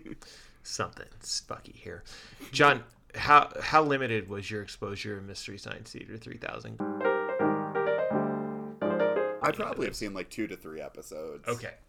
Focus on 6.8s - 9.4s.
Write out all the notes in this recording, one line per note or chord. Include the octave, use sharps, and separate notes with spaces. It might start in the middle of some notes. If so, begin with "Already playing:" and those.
Already playing: G#2 G3
C5
G4 A#4
C5
G#2 D#3 G3 G4 A#4
G4 A#4
A#4 D5
C5 D#5
D2 D3 G3
G#2 F3 G#3 D5
C5
A#4 D5
G#4 C5